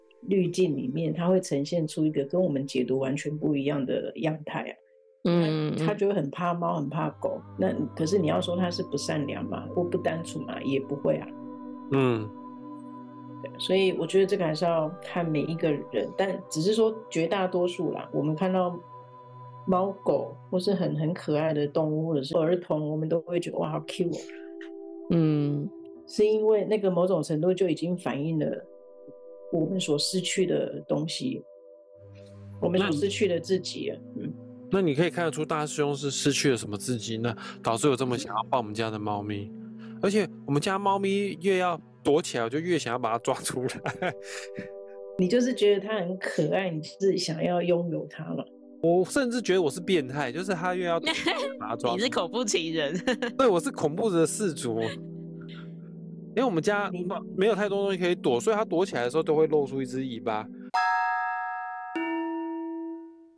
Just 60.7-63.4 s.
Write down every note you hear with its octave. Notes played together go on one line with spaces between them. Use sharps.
F#5 A#5 D#6 E6 G#6
E4